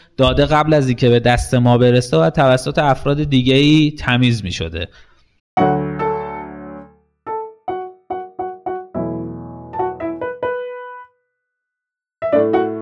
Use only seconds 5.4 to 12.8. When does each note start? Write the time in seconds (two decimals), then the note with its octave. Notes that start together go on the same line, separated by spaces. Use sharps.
5.57 D2 D3 F#3 F#4 F#5
5.99 A4 A5
7.27 A4 A5
7.68 F#4 F#5
8.10 F#4 F#5
8.39 F#4 F#5
8.66 F#4 F#5
8.94 E2 B2 F#3 A3 E4 E5
9.73 A5
9.79 F#4 F#5
10.00 E4 E5
10.21 B4
10.43 B4
12.22 E5
12.32 A2 A3 D4 D5
12.53 F#4 F#5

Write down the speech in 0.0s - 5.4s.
داده قبل از اینکه به دست ما برسه و توسط افراد دیگه ای تمیز می‌شده.